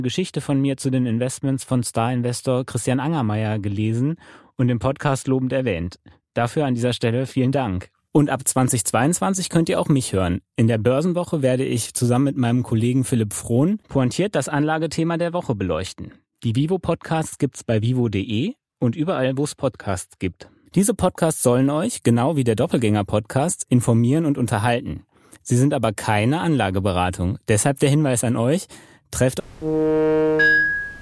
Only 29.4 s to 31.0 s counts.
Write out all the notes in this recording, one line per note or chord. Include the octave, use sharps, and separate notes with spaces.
D#3
G#6